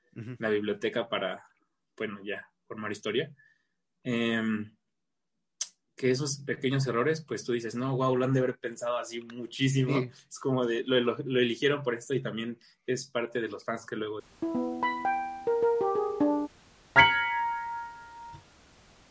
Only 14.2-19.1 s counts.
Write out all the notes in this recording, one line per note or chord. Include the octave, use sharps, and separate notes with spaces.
E4
B3
B5
G5
A#4
A#4
G4
G#4
D4
A#5 F6 G#6 B6 C#7 F#7